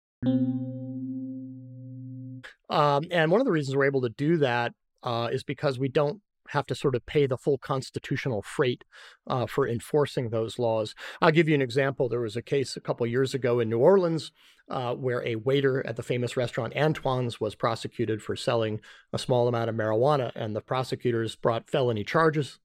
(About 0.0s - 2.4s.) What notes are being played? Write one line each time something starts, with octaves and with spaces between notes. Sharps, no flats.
B2 C4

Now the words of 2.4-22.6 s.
Um, and one of the reasons we're able to do that uh, is because we don't have to sort of pay the full constitutional freight uh, for enforcing those laws. I'll give you an example. There was a case a couple years ago in New Orleans uh, where a waiter at the famous restaurant Antoine's was prosecuted for selling a small amount of marijuana, and the prosecutors brought felony charges.